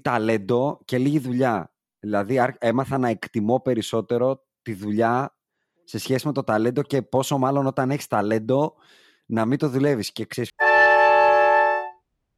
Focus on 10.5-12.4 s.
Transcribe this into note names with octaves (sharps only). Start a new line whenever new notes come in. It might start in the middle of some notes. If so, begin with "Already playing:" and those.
F#4 A4 D5 G#5 A5